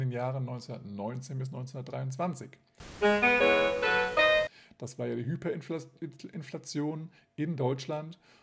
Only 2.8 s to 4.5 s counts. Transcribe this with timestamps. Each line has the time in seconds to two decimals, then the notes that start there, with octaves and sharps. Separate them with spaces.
3.02 G#3
3.23 B3
3.40 E3 G#3 B3 C#5
3.83 F#3 A4 B4
4.18 C5 D#5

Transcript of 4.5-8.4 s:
Das war ja die Hyperinflation in Deutschland